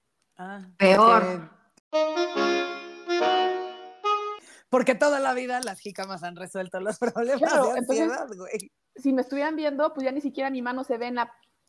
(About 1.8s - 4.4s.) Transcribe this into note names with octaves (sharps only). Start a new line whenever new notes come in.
D#4
F4
G#3 C#4 F4
F4
A#3 D#4 F#4
G#4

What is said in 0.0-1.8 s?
Ah, Peor.